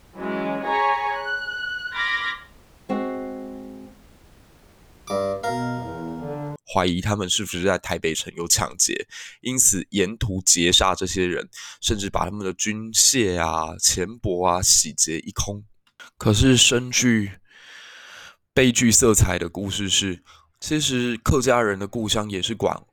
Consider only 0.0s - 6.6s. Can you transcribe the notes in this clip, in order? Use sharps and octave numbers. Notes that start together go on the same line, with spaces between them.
E3 F#3 G#3 C#4
G#4 C#5 G#5 A#5 B5 C#6
F#6
B5 C6 D6 F6 G#6 A#6
G#3 C4 F#4
G2 D6
B2 A#4 F5
E2
D3